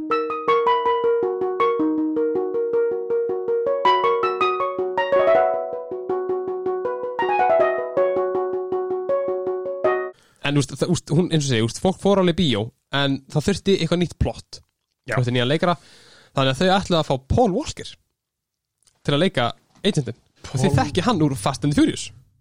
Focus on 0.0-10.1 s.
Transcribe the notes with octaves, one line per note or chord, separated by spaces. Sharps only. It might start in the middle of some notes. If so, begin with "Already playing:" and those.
Already playing: D#4
A#4 E6
A#4 D#6
A#4 C#6
A#4 B5
A#4 B5
A#4
F#4
F#4
A#4 C#6
D#4
D#4
A#4
F#4
A#4
A#4
F#4
A#4
F#4
A#4
C#5
F#4 B5
A#4 C#6
F#4 E6
F#4 D#6
C#5 C#6
F#4
C#5 A#5
C#5
F#4 D#5
E5
B4 F#5
B4
B4
F#4
F#4
F#4
F#4
F#4
B4
B4
F#4 A#5
G#5
B4 F#5
E5
F#4 D#5
B4
F#4 C#5
F#4
F#4
F#4
F#4
F#4
C#5
F#4
F#4
C#5
F#4 D#5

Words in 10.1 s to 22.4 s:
En úst, það, úst, hún, eins og segi, úst, fólk fór alveg í bíó en það þurfti eitthvað nýtt plott Já. þurfti nýja leikara. Þannig að þau ætlaði að fá Paul Walker til að leika agentin. Og þið þekki hann úr Fast and the Furious